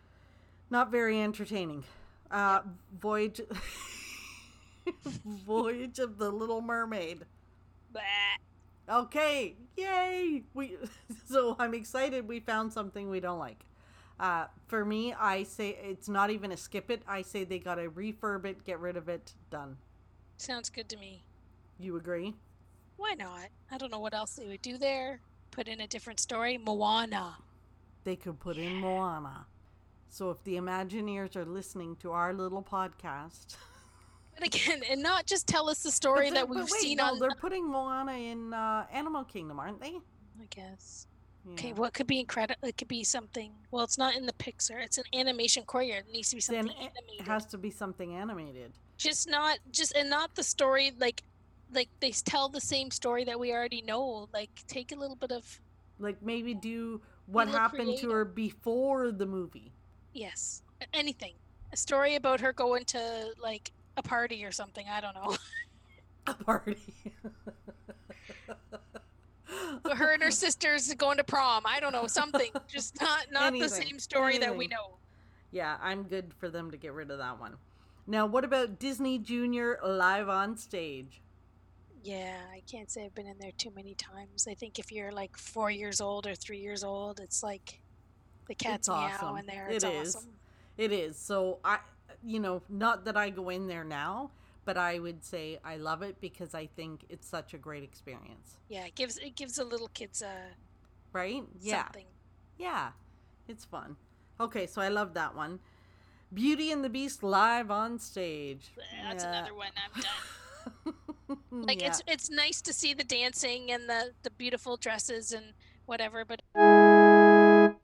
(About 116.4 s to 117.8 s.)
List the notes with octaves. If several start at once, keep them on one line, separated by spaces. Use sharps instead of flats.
G#3 E4 G#4 G#5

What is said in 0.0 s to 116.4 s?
Not very entertaining. Uh, Voyage. Voyage of the Little Mermaid. Blah. Okay, yay! We so I'm excited. We found something we don't like. Uh, for me, I say it's not even a skip it. I say they gotta refurb it, get rid of it, done. sounds good to me You agree? why not i don't know what else they would do there put in a different story moana They could put in Moana. So if the Imagineers are listening to our little podcast, but again and not just tell us the story that we've wait, seen no, on they're putting Moana in uh, Animal Kingdom, aren't they? i guess Yeah. Okay, what could be incredible? It could be something. Well, it's not in the Pixar. It's an Animation Courtyard. It needs to be Then something it animated. has to be something animated. just not just and not the story like like they tell the same story that we already know. Like take a little bit of Like maybe do what happened to her before the movie. yes, anything. A story about her going to like a party or something. I don't know. A party. her and her sisters going to prom. I don't know something. Just not not the same story that we know. Yeah, I'm good for them to get rid of that one. Now, what about Disney Junior live on stage? Yeah, I can't say I've been in there too many times. I think if you're like four years old or three years old, it's like the cat's It's meow awesome. in there. It it is. Awesome. It is. So I, you know, not that I go in there now, but I would say I love it because I think it's such a great experience. Yeah, it gives it gives the little kids a Right? Yeah. something. Yeah. It's fun. Okay, so I love that one. Beauty and the Beast live on stage. That's Yeah. another one I'm done. Like Yeah. it's it's nice to see the dancing and the the beautiful dresses and whatever, but